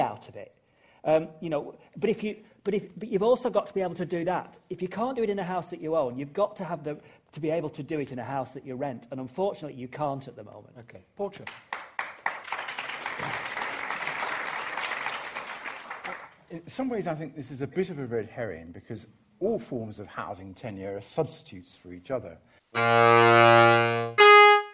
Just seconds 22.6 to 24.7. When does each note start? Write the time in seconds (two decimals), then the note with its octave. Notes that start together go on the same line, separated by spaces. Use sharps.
22.76 A#2
24.19 G#4